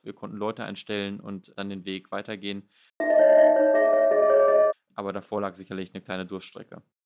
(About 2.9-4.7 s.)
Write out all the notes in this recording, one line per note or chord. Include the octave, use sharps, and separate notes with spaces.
D#4 E5
D#5
D#4 C#5
D#5
D#4 E5
D#4 C#5
G#4 E5
C#5 E5
G#4 D#5
G#4 C#5
G#4 D#5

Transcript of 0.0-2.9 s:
Wir konnten Leute einstellen und dann den Weg weitergehen.